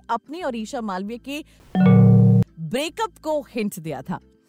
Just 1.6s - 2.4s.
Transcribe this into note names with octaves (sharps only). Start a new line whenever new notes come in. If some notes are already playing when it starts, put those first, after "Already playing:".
F#3
D3
A#2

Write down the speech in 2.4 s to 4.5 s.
ब्रेकअप को हिंट दिया था।